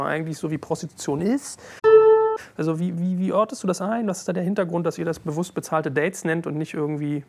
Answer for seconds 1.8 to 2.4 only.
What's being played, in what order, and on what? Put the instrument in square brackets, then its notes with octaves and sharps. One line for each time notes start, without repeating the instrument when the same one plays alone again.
[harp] A4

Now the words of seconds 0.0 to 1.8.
eigentlich so wie Prostitution ist.